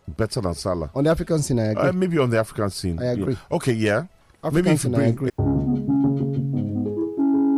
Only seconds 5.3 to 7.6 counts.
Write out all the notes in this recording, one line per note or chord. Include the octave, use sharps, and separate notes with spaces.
C#2
C#4
C#3
B3
G#3
C#3 C#4
C#3
C#3
C#3
G#2 B3
G#2
B3
G#4
E4
G#4
C#4 E4
G#4